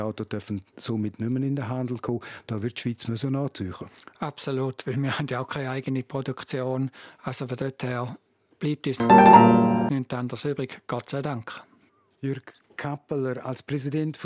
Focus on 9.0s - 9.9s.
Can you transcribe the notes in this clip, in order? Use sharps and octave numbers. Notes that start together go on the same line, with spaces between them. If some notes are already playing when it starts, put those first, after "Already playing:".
Already playing: A#2
G3 A#3 A5
G5
A5
A#2 A#5